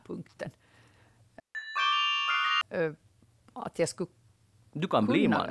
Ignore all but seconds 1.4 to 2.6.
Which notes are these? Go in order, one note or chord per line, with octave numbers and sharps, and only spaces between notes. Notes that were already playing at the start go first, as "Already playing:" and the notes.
A6
C#6 D6 G6 D7 G7
F7
D#6 F6 F#6 C7 D7
D#6 A#6 F7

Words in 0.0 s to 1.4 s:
punkten.